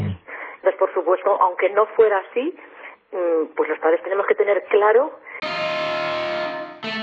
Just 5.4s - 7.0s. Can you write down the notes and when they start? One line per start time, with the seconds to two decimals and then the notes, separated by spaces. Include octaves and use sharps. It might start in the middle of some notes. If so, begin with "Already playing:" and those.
5.43 D#4 F4
6.84 A3